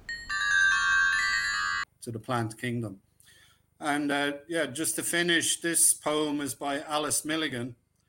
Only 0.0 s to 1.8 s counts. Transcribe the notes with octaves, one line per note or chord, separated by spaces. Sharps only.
A#6
D6 G6 A6
G#6
G6
G6
C#6 F6 A6
G#6
D6 A6
G6 A#6 B6
A#6
A6
D#6 A#6
F#6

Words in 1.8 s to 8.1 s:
to the plant kingdom. And uh, yeah, just to finish, this poem is by Alice Milligan